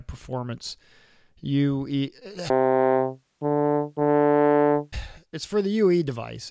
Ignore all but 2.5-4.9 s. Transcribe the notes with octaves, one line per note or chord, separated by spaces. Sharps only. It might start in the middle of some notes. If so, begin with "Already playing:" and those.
Already playing: C3
D3
D3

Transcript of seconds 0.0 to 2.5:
performance UE.